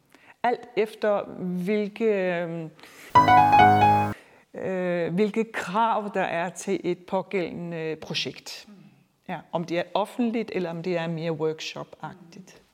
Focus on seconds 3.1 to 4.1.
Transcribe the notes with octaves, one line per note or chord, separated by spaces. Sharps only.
G#1 B5
F#5
G#5
G#5
G#2 F#5
G#5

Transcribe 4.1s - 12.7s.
øh, hvilke krav der er til et pågældende projekt. Ja, om det er offentligt, eller om det er mere workshop-agtigt.